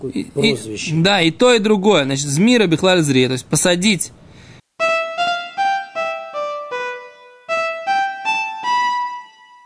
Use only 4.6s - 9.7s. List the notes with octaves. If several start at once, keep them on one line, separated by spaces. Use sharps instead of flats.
E5
F5
G5
E5
D5
B4
E5
G5
A5
B5